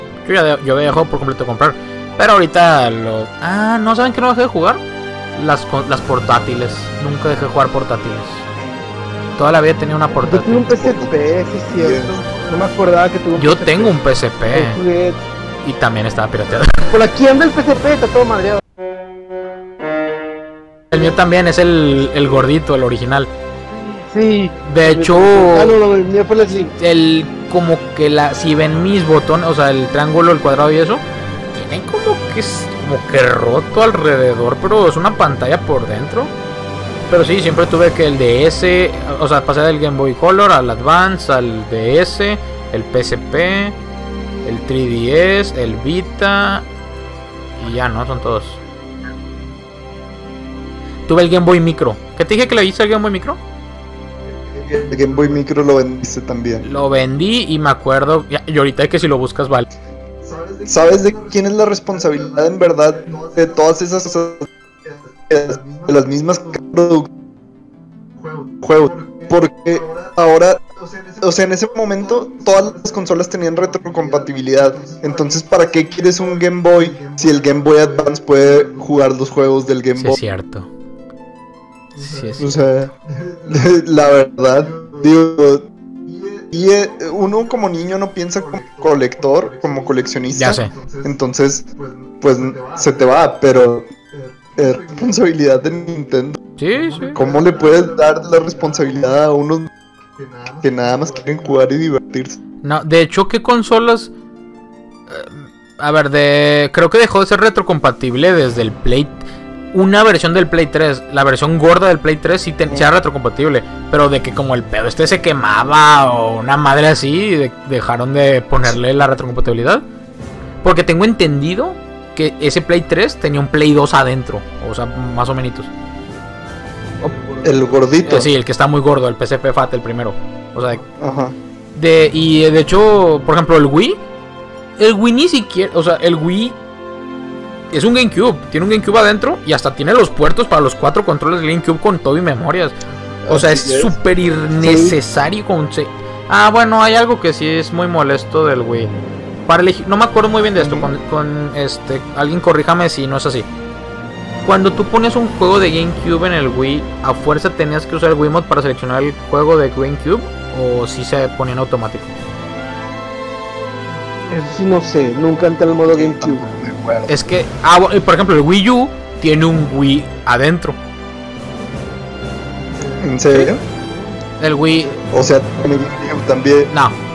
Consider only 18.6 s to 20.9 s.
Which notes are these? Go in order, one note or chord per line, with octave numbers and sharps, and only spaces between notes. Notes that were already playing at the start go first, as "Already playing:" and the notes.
F#3
F#3
D#3